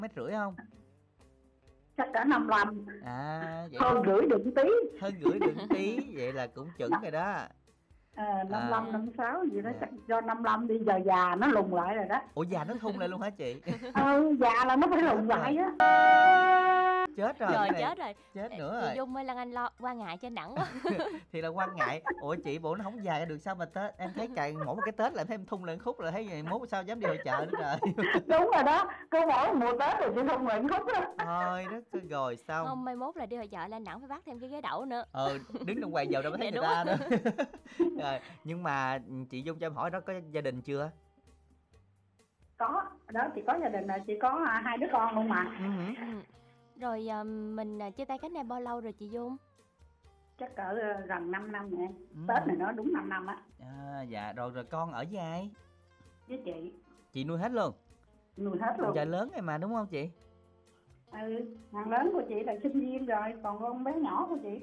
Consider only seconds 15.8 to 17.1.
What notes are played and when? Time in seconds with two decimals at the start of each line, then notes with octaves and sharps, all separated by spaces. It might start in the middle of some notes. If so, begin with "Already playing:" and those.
Already playing: D#4 F#5
16.25 F#4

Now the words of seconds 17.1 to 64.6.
Chết rồi rồi. Này chết rồi. Chết nữa chị rồi. Dung ơi lan anh lo quan ngại cho nặng quá. Thì là quan ngại. Ủa chị bộ nó không dài ra được sao mà tết em thấy càng mỗi một cái tết là em thấy em thun lên khúc rồi thấy vậy mốt sao dám đi hội chợ nữa trời. Đúng rồi đó cứ mỗi mùa tết rồi chị không nguyện khúc đó thôi đó rồi xong. Không mai mốt là đi hội chợ là nặng phải bắt thêm cái ghế đậu nữa. Ờ đứng trong quầy dầu đâu mới thấy người đúng ta nữa. Rồi nhưng mà chị dung cho em hỏi đó có gia đình chưa? Có đó chị có gia đình là chị có à, hai đứa con luôn mà. Ừ. Ừ. rồi à, mình à, chia tay cách này bao lâu rồi chị dung? Chắc cỡ ờ, gần 5 năm nè Ừ. tết này nó đúng 5 năm á. À, dạ rồi rồi con ở với ai? Với chị. Chị nuôi hết luôn? Nuôi hết con luôn. Trai lớn này mà đúng không chị? Ừ thằng lớn của chị là sinh viên rồi còn con bé nhỏ của chị